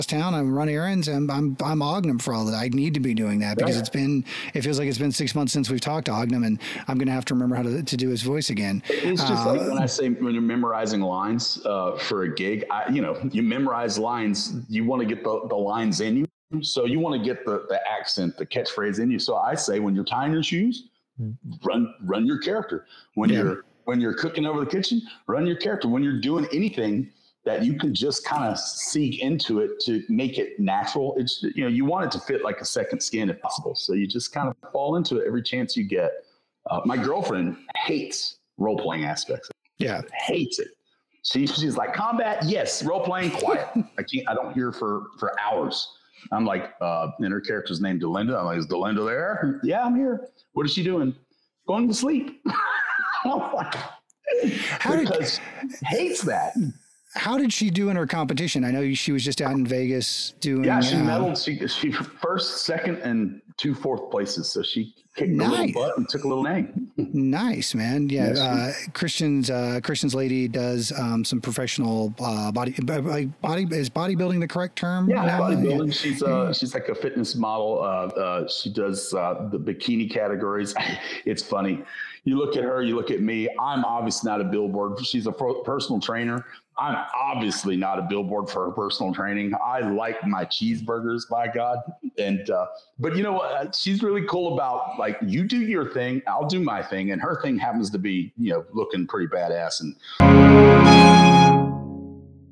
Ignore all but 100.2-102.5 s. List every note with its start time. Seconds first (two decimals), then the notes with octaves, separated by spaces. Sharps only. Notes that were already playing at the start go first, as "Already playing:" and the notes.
Already playing: F2 C#3 F3 G#3
100.86 G#5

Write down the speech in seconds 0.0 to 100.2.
town, I run errands, and I'm I'm Ognum for all that. I need to be doing that because Right. it's been it feels like it's been six months since we've talked to Ognum, and I'm going to have to remember how to, to do his voice again. It's just Uh, like when I say when you're memorizing lines uh, for a gig, I, you know, you memorize lines, you want to get the, the lines in you. So you want to get the, the accent, the catchphrase in you. So I say when you're tying your shoes, run run your character. When Yeah. you're when you're cooking over the kitchen, run your character. When you're doing anything that you can just kind of seek into it to make it natural. It's you know, you want it to fit like a second skin if possible. So you just kind of fall into it every chance you get. Uh, my girlfriend hates role playing aspects yeah, hates it. She, she's like combat, yes. Role playing, quiet. I can't. I don't hear for for hours. I'm like, uh, and her character's named Delinda. I'm like, is Delinda there? Yeah, I'm here. What is she doing? Going to sleep. I'm like, did- because hates that. How did she do in her competition? I know she was just out in Vegas doing. Yeah, she uh, medaled. She she first, second, and two fourth places. So she kicked a little butt and took a little name. Nice man, yeah. Yes. uh, Christian's uh, Christian's lady does um, some professional uh, body uh, like body is bodybuilding the correct term? Yeah, now? bodybuilding. She's uh, she's like a fitness model. Uh, uh, she does uh, the bikini categories. it's funny. You look at her, you look at me. I'm obviously not a billboard. She's a pro- personal trainer. I'm obviously not a billboard for personal training. I like my cheeseburgers, by God. And uh, but you know what? Uh, She's really cool about like you do your thing, I'll do my thing, and her thing happens to be you know looking pretty badass and